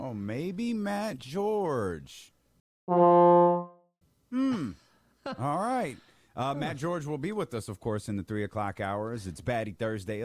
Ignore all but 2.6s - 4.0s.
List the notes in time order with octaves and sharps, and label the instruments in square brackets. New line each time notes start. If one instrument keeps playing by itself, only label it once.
[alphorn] F3